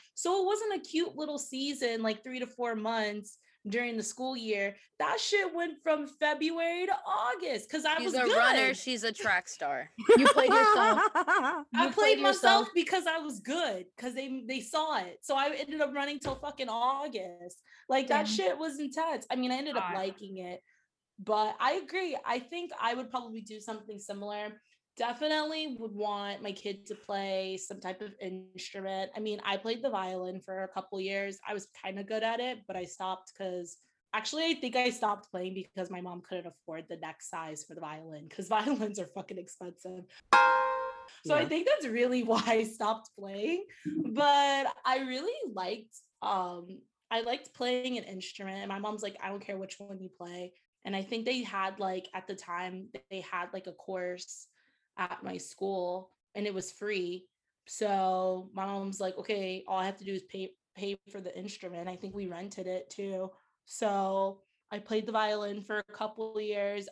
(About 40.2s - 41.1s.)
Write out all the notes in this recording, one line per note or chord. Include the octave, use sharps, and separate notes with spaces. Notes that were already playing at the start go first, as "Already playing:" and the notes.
A#4 C5 G#5